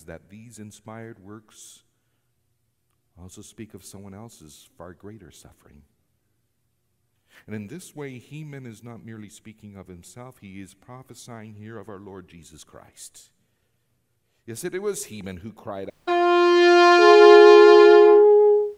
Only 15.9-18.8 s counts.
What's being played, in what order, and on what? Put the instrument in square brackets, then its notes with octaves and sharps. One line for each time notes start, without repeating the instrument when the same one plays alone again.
[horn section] F4
[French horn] G#4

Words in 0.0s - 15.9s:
that these inspired works also speak of someone else's far greater suffering. And in this way, Heman is not merely speaking of himself, he is prophesying here of our Lord Jesus Christ. Yes, it was Heman who cried